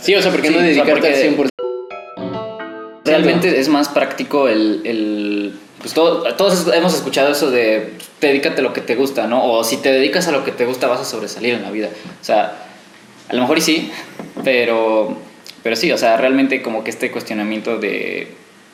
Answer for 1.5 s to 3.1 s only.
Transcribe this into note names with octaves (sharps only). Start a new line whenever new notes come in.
F#4 G4 B4 A5
D5 D#5 F5 G#5 E6
A#1 F#2 C3
A3 E5 A5 C#6
C4 E4 A4 D#6 G6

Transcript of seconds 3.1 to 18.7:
Realmente es más práctico el, el pues todo- todos hemos escuchado eso de dedícate a lo que te gusta, ¿no? O si te dedicas a lo que te gusta vas a sobresalir en la vida. O sea, a lo mejor y sí, pero, pero sí, o sea, realmente como que este cuestionamiento de